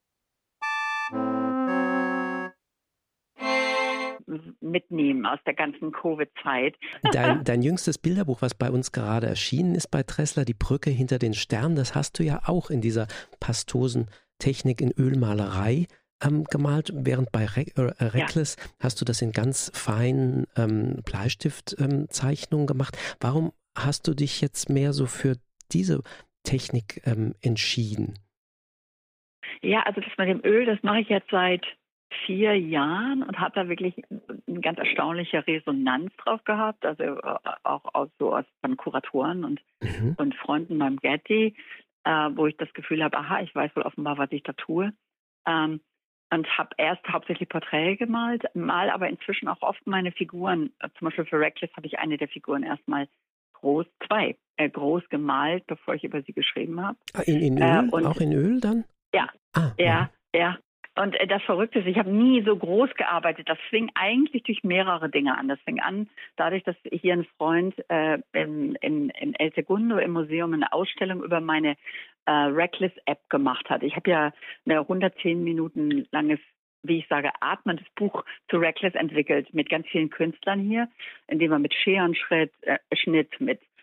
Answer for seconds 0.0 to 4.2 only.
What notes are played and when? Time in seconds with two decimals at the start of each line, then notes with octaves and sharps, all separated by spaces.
0.62 A5 D6
1.12 A2 C4
1.67 F#3 C#5
3.41 A3 C4 C7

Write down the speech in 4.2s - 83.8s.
mitnehmen aus der ganzen Covid-Zeit. Dein, dein jüngstes Bilderbuch, was bei uns gerade erschienen ist bei Tressler, die Brücke hinter den Sternen, das hast du ja auch in dieser pastosen Technik in Ölmalerei ähm, gemalt, während bei Re äh, Reckless ja. hast du das in ganz feinen ähm, Bleistiftzeichnungen gemacht. Warum hast du dich jetzt mehr so für diese Technik ähm, entschieden? Ja, also das mit dem Öl, das mache ich jetzt seit vier Jahren und habe da wirklich eine ganz erstaunliche Resonanz drauf gehabt, also äh, auch aus so aus von Kuratoren und, mhm. und Freunden beim Getty, äh, wo ich das Gefühl habe, aha, ich weiß wohl offenbar, was ich da tue. Ähm, und habe erst hauptsächlich Porträts gemalt, mal aber inzwischen auch oft meine Figuren. Zum Beispiel für Reckless habe ich eine der Figuren erstmal groß, zwei, äh, groß gemalt, bevor ich über sie geschrieben habe. Ah, in, in äh, Öl? Äh, und, auch in Öl dann? Ja, ah, ja, ja, ja. Und äh, das Verrückte ist, ich habe nie so groß gearbeitet. Das fing eigentlich durch mehrere Dinge an. Das fing an dadurch, dass hier ein Freund äh, im, im, im El Segundo im Museum eine Ausstellung über meine äh, Reckless App gemacht hat. Ich habe ja eine 110 Minuten langes wie ich sage, atmendes Buch zu Reckless entwickelt mit ganz vielen Künstlern hier, indem wir mit Scherenschnitt, äh, Schnitt, mit